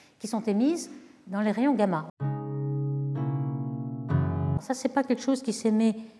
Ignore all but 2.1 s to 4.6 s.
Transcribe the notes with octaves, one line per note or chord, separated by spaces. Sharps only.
C#3 G#3 D#4
B2 A#3 C#4 E4
F#2 C#3 E3